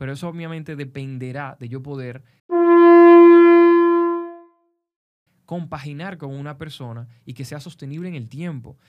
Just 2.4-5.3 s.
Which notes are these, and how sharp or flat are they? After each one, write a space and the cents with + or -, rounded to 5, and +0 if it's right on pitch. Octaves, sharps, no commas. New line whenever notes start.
F4 -35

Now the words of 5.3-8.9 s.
compaginar con una persona y que sea sostenible en el tiempo.